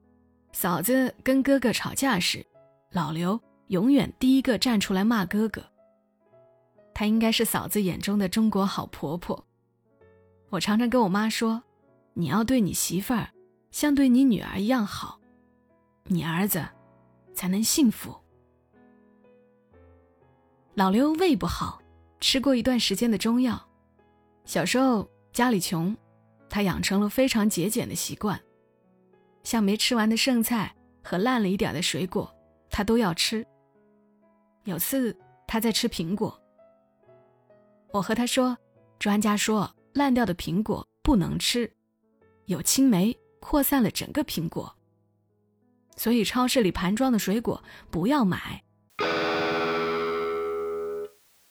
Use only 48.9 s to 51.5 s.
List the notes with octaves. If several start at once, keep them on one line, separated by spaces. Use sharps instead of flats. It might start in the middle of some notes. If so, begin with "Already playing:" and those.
G#4 B4 D5